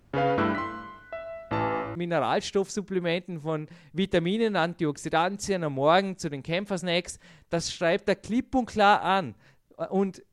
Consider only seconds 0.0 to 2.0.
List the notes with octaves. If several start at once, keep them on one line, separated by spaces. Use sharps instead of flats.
C#3 C#4 B4 F5
G2 A3 E4 G4 E6 F#6
C6 B6
E5
A1 E3 A5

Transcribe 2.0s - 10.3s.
Mineralstoffsupplementen, von Vitaminen, Antioxidantien am Morgen zu den Kämpfersnacks. Das schreibt er klipp und klar an. Und